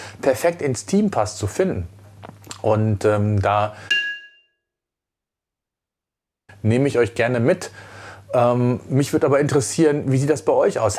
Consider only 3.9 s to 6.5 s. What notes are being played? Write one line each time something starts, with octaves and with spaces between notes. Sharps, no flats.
G#6 F7